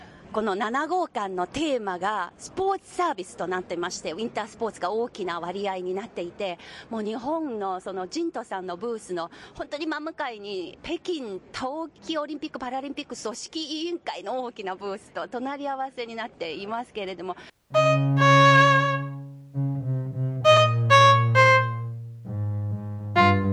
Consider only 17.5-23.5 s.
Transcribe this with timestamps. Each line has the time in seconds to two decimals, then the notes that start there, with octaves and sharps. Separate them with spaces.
17.74 C#3 D#5
18.19 C#5
19.55 C#3
19.85 C3
20.15 C3
20.45 A#2 D#5
20.90 C#5
21.35 C5
22.26 G#2
22.71 G#2
23.16 G2 F4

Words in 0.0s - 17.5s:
この7号館のテーマがスポーツサービスとなってまして、ウィンタースポーツが大きな割合になっていて、もう日本のそのジントさんのブースの本当に真向かいに北京冬季オリンピック・パラリンピック組織委員会の大きなブースと隣り合わせになっていますけれども、